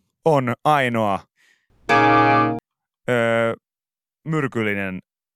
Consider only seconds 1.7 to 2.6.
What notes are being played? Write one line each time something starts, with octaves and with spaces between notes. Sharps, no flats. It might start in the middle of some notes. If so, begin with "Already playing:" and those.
A#2 C#3 A#3 D#4 G#5 D6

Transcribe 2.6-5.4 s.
öö, myrkyllinen